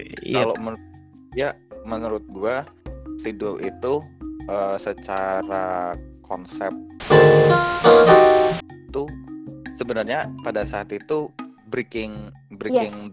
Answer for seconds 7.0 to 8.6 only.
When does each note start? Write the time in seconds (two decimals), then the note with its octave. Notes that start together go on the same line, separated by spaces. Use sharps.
7.10 D2 G#2 D#3 C5 A5 B5
7.50 F4
7.84 A#3 B3 C#4 D#4 F4
8.07 D#4 F#4 G4 A4 C5 D#5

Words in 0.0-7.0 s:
Iya. kalau menurut ya menurut gua Sidul itu eh, secara konsep